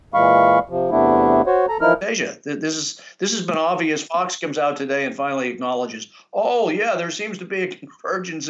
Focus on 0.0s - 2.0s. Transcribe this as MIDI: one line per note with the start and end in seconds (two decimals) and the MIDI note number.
0.14 0.59 46
0.14 0.59 52
0.14 0.59 56
0.14 0.59 77
0.14 0.59 83
0.14 0.59 85
0.70 0.91 48
0.70 0.91 53
0.91 1.42 40
0.91 1.42 48
0.91 1.42 57
0.91 1.42 59
0.91 1.42 62
0.91 1.42 64
1.46 1.66 66
1.46 1.66 72
1.46 1.66 73
1.69 1.78 69
1.69 1.78 82
1.81 1.93 52
1.81 1.93 53
1.81 1.93 63
1.81 1.93 64
1.81 1.93 70
1.81 1.93 89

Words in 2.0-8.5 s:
Asia. This is this has been obvious. Fox comes out today and finally acknowledges, oh yeah, there seems to be a convergence